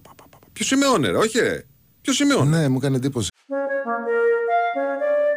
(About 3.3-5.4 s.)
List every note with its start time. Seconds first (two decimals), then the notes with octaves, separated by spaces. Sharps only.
3.49 C#4
3.68 C#5
3.84 A#3
4.05 A#4
4.47 F5
4.75 C#4
5.00 D5